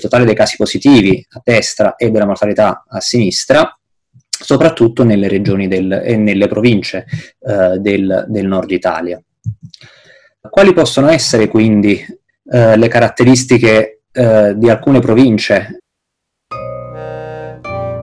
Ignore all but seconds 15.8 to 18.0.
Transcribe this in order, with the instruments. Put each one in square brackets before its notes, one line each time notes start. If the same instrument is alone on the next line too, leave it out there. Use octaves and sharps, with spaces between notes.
[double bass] B1 [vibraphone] C5 C#5 D#5 [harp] D#6
[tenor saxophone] D#3
[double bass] A#1 F2 [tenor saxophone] G3 [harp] D5 [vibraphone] G5